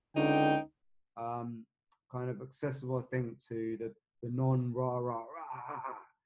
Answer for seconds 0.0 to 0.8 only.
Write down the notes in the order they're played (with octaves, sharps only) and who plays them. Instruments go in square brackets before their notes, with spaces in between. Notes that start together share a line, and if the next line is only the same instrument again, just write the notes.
[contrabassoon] C#2 [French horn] D3 [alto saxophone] D#4 [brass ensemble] G5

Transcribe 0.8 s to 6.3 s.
um, kind of accessible, I think, to the the non rah rah rah.